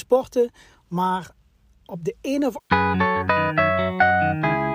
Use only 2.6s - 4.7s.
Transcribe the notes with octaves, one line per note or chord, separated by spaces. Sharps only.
F#2 G#4 B4
F#3
A4 C#5
F#2
B4 D#5
D#3
F#2 C#5 E5
F#3
F#2 D#5 F#5
D#3
C#2 E4 G#4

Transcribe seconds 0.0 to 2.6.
sporten, maar op de een of